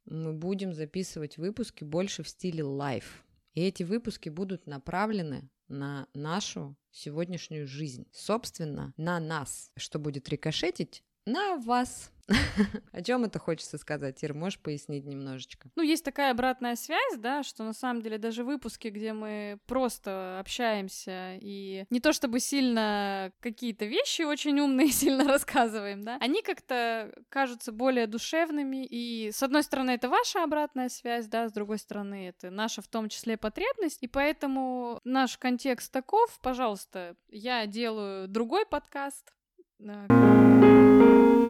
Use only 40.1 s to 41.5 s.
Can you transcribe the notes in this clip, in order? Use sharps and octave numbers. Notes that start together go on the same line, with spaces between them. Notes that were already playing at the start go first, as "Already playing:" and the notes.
Already playing: A#2 C4
G#3
G#4
A#3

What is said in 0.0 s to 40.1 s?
Мы будем записывать выпуски больше в стиле live. И эти выпуски будут направлены на нашу сегодняшнюю жизнь. Собственно, на нас, что будет рикошетить на вас. О чем это хочется сказать, Ир? Можешь пояснить немножечко? Ну, есть такая обратная связь, да, что на самом деле даже выпуски, где мы просто общаемся и не то чтобы сильно какие-то вещи очень умные сильно рассказываем, да, они как-то кажутся более душевными, и с одной стороны это ваша обратная связь, да, с другой стороны это наша в том числе потребность, и поэтому наш контекст таков, пожалуйста, я делаю другой подкаст,